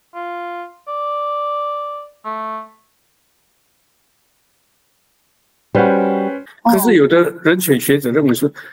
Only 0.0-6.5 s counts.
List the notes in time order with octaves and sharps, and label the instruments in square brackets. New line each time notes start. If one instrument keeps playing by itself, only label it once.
[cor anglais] F4
D5
A3
[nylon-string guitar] G3 F#4 [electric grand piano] C#4 B4 C5